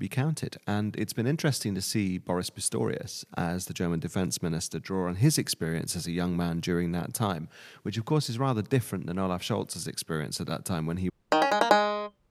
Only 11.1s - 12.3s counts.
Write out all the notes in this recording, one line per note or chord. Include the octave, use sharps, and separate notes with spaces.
D#3
C#4
G#3
A#3
G#3